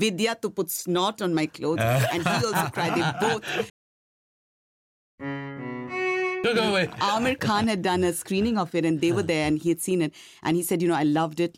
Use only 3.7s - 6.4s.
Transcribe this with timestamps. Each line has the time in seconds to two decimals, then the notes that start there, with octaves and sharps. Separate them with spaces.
5.21 C#3
5.57 B2
5.90 F#4